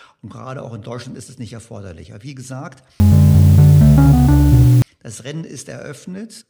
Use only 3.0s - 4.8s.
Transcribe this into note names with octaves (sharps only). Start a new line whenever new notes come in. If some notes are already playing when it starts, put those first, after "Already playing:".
Already playing: F#2 G#3
D3
F#2
D3
C#2 A3
C#4
C#3
B3
C#2 D4
B2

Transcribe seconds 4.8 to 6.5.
das Rennen ist eröffnet.